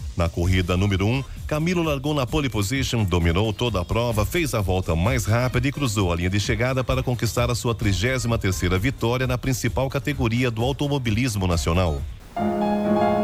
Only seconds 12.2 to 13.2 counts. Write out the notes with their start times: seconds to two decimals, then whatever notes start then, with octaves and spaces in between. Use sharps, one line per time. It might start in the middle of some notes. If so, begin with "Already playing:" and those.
12.36 G#2 F3 G#3 F5
12.61 G#5
12.85 A2 F3 G#3
12.96 G#5
13.01 F5